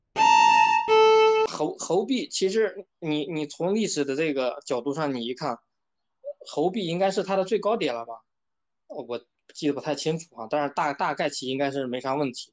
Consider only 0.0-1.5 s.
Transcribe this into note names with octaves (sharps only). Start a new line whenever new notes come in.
A5 A#5
A4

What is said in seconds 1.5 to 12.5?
猴猴币其实你你从历史的这个角度上，你一看，猴币应该是它的最高点了吧？我记得不太清楚啊，但是大大概其应该是没啥问题。